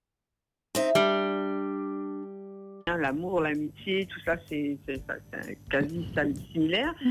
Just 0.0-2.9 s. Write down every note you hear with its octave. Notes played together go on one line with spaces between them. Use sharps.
C4 D#4 E5
G3 D4